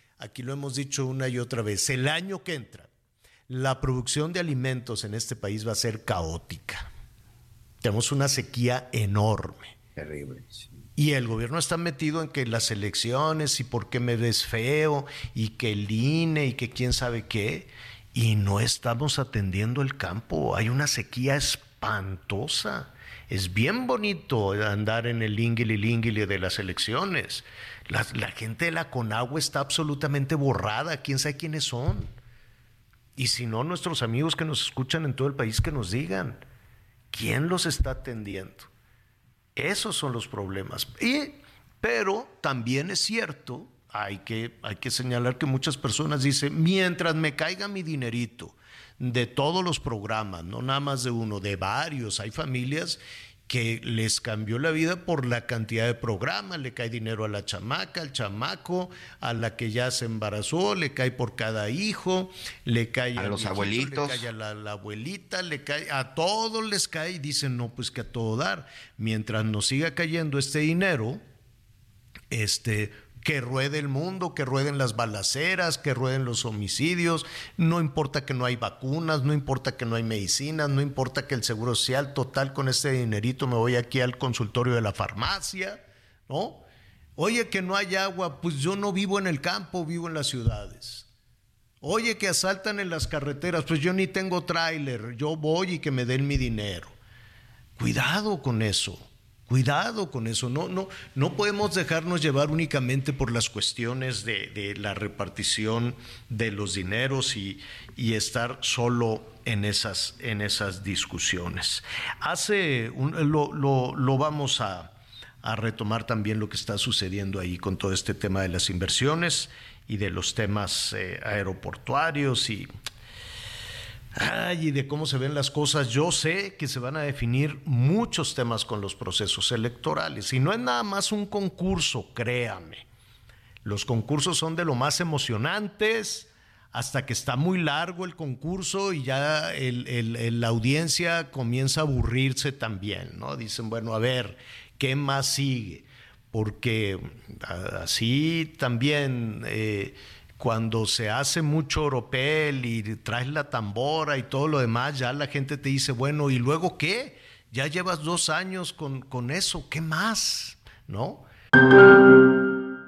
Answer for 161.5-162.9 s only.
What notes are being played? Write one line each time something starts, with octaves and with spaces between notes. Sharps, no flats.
C3 G6
G3 G6
F6
C3
C3